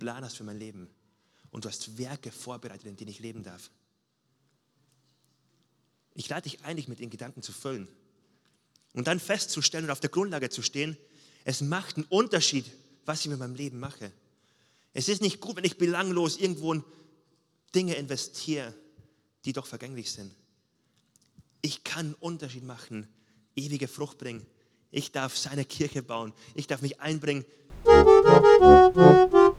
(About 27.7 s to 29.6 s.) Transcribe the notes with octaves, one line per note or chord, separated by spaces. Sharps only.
D2 G#4 A#4
G4 A4
D3 F3 G#4 A#4
G#4 A#4
D2 F#4
D3 F3 F#4
F4 G4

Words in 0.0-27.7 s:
Plan hast für mein Leben. Und du hast Werke vorbereitet, in denen ich leben darf. Ich lade dich ein, dich mit den Gedanken zu füllen. Und dann festzustellen und auf der Grundlage zu stehen, es macht einen Unterschied, was ich mit meinem Leben mache. Es ist nicht gut, wenn ich belanglos irgendwo in Dinge investiere, die doch vergänglich sind. Ich kann einen Unterschied machen, ewige Frucht bringen ich darf seine Kirche bauen. Ich darf mich einbringen,